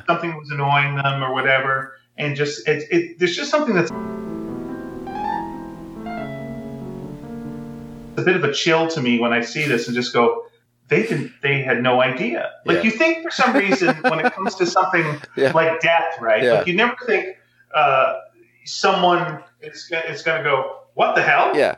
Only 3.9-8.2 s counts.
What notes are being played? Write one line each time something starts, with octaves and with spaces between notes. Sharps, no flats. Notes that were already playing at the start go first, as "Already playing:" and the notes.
Already playing: C3 F#3 A3 B5
C3
E3
B2
C4
B2
G5
G#3 G#5
A5
E3 A#5
C4
E3
A3
F5
C#3 E5
A#3
C#3
F#3
D3
A#3
D3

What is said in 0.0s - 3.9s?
something that was annoying them, or whatever, and just it, it there's just something that's